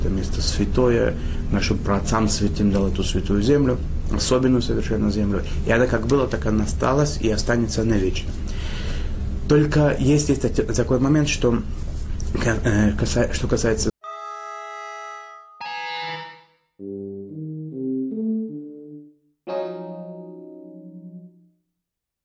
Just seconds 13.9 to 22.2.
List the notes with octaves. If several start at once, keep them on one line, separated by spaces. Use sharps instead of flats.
G#4 E5 D#6
B4 G#5 A#5
G2
D#3
C3
A3
D3
F3 F#3 C#4 D#4